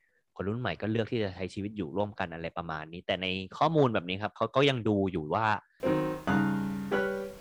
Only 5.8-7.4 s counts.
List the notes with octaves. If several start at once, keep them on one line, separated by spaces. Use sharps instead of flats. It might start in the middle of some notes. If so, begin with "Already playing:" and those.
D#3 F#3 C4
G2 C#3 D#4 F5 D#6 F#6
G3 G4 B4 C#5 F6 F#6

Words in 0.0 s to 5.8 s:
คนรุ่นใหม่ก็เลือกที่จะใช้ชีวิตอยู่ร่วมกันอะไรประมาณนี้ แต่ในข้อมูลแบบนี้ครับเขาก็ยังดูอยู่ว่า